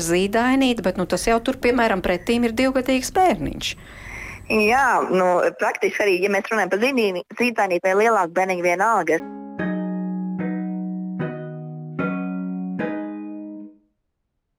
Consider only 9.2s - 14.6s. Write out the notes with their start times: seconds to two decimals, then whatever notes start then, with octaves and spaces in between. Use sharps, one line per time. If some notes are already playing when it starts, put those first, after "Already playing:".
Already playing: G#3 C#4 G#4 C#5
9.59 F#3 D#4 G#4 D#5
10.39 F#3 D#4 B4
11.19 D#3 B3 F#4 D#5
11.99 F#3 C#4 F#4 B4 D#5
12.79 G#3 D#4 B4 D#5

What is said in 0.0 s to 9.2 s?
zīdainīti, bet nu, tas jau tur, piemēram, pretīm ir divgadīgs bērniņš. Jā, nu, praktiski arī, ja mēs runājam par zīdainību vai lielāku bērniņu, vienalga,